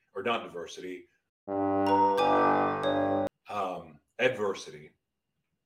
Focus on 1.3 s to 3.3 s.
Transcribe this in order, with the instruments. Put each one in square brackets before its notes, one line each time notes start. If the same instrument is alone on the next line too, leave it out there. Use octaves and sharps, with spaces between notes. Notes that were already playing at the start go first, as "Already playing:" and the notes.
[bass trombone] G2
[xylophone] B4 A#5
[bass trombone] G1 [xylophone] G#5 D6 G6
[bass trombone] G2 [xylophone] C#5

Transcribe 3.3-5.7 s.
um, adversity,